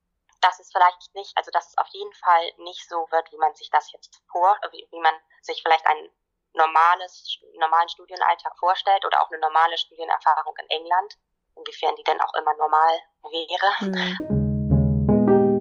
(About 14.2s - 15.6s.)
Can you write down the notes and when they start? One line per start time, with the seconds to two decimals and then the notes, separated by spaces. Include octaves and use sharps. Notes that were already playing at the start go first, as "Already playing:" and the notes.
Already playing: D#4
14.30 D#2 C#3 G#3
14.69 D#2 C#3 G#3
15.08 A#2 G#3 B3
15.27 D#4 G4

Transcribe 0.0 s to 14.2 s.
dass es vielleicht nicht, also dass es auf jeden Fall nicht so wird, wie man sich das jetzt vor, wie, wie man sich vielleicht ein normales, normalen Studienalltag vorstellt oder auch eine normale Studienerfahrung in England, inwiefern die denn auch immer normal wäre, mhm.